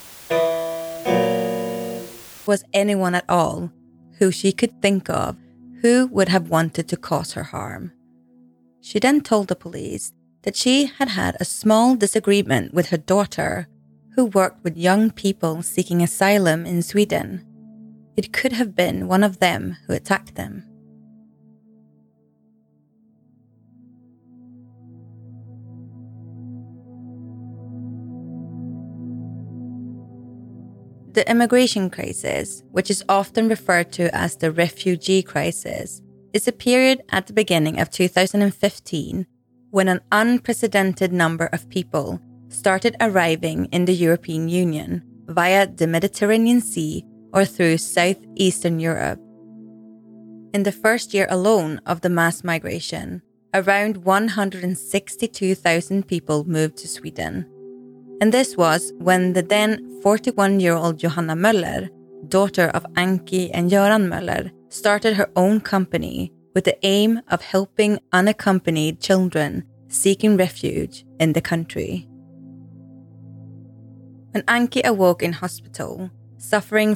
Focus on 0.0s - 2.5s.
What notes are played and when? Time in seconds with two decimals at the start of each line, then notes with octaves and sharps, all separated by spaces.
0.30 E3 B4 D5 D#6
1.06 A#2 F#3 B3